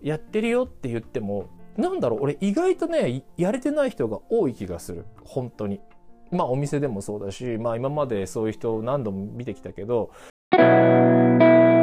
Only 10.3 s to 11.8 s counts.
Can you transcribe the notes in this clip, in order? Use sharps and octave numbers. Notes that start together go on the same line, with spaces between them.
F#4
B2 F#3 B3 E4
E4